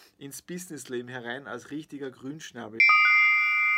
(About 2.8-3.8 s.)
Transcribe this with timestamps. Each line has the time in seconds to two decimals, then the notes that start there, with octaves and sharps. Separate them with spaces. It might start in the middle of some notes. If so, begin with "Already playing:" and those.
Already playing: C7 D7
2.89 D#6
3.05 F#6